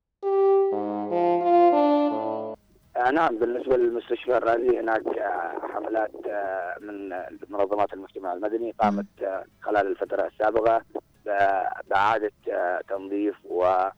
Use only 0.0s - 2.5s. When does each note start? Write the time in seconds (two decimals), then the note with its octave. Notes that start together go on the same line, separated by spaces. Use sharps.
0.23 G4
0.72 G#2
1.10 F3
1.41 F4
1.72 D4
2.11 A2